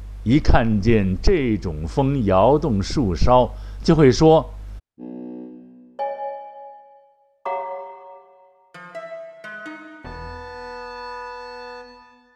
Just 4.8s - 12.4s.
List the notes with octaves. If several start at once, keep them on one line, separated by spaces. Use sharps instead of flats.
B1
C#5 D#5 G#5
G4 C#5 F5 F#5 A#5 D6
F3
E5
G#3
D#4
E1 B3 A5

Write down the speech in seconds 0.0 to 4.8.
一看见这种风摇动树梢，就会说。